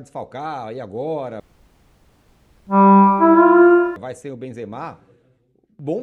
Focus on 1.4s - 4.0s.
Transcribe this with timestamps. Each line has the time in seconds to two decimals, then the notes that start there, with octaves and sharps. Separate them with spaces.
2.70 G3
3.20 E4
3.36 F4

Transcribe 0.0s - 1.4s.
desfalcar, e agora?